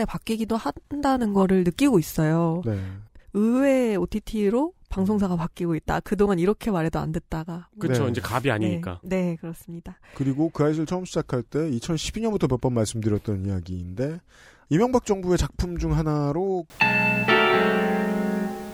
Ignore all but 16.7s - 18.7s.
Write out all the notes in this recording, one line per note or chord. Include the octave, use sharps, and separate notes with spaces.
B1 G#3 A5
A3 F#4 G4 A4 A#4
F#3 G#3 C4